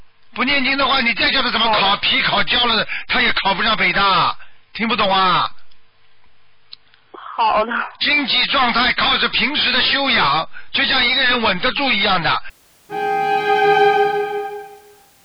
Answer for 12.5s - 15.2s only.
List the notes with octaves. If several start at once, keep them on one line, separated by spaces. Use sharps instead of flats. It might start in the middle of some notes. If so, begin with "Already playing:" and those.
G#4 G5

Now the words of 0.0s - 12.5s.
不念经的话，你再叫他怎么考，皮考交了，他也考不上北大，听不懂啊？好的。经济状态靠着平时的修养，就像一个人稳得住一样的。